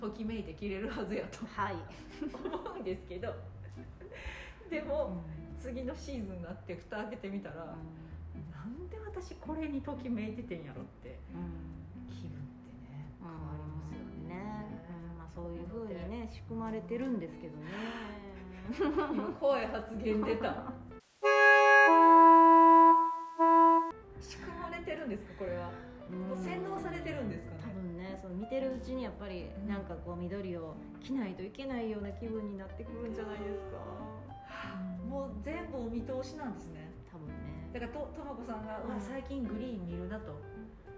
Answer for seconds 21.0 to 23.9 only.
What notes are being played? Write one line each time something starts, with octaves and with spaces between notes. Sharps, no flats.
G#4 C#5 G#5
E4
E4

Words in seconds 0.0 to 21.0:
ときめいて着れるはずやとはい、思うんですけど。でも、次のシーズンになって蓋開けてみたら、なんで私これにときめいててんやろって気分ってね変わりますよね。ね、うん。まあ、そういうふうにね仕組まれてるんですけどね。今怖い発言出た。